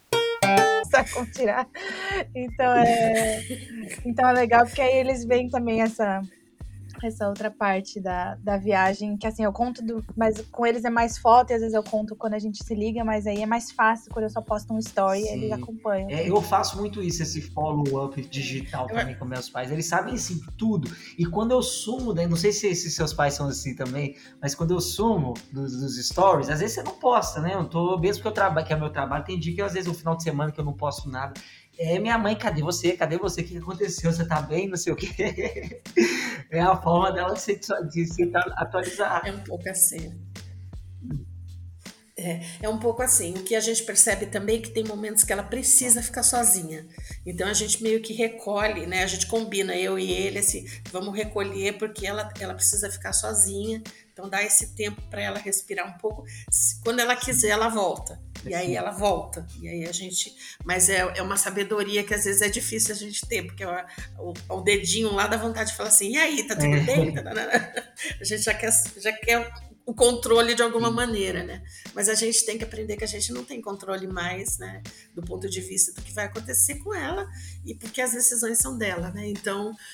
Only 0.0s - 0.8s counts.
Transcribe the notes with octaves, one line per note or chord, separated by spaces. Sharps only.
A#4
G3
A4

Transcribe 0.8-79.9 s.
sabe como tirar. Então é, então é legal, porque aí eles veem também essa, essa outra parte da, da viagem, que assim, eu conto, do, mas com eles é mais foto, e às vezes eu conto quando a gente se liga, mas aí é mais fácil quando eu só posto um story e eles acompanham. É, eu faço muito isso, esse follow-up digital também com meus pais. Eles sabem assim tudo. E quando eu sumo, daí, não sei se, se seus pais são assim também, mas quando eu sumo dos, dos stories, às vezes você não posta, né? Eu tô, mesmo que eu trabalho, que é meu trabalho, tem dia que às vezes no final de semana que eu não posto nada. É, minha mãe, cadê você? Cadê você? O que aconteceu? Você tá bem? Não sei o quê. É a forma dela de se, de se atualizar. É um pouco assim. É, é um pouco assim. O que a gente percebe também é que tem momentos que ela precisa ficar sozinha. Então a gente meio que recolhe, né? A gente combina, eu e ele, assim, vamos recolher porque ela, ela precisa ficar sozinha. Então dá esse tempo para ela respirar um pouco. Quando ela quiser, ela volta. E aí ela volta. E aí a gente. Mas é, é uma sabedoria que às vezes é difícil a gente ter, porque o, o, o dedinho lá dá vontade de falar assim: e aí, tá tudo é. bem? A gente já quer, já quer o controle de alguma maneira, né? Mas a gente tem que aprender que a gente não tem controle mais, né? Do ponto de vista do que vai acontecer com ela e porque as decisões são dela, né? Então,